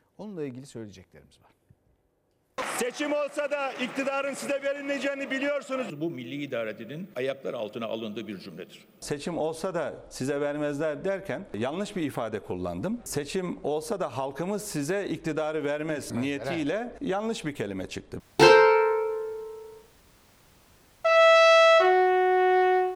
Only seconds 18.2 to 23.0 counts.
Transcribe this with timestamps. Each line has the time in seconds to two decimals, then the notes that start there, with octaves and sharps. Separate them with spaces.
18.39 A4 A#4 C5
21.05 E5
21.80 F#4